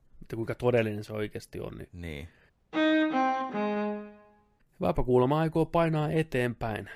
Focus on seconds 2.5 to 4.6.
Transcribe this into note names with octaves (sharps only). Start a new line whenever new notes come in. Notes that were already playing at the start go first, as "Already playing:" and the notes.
D#4
C4
G#3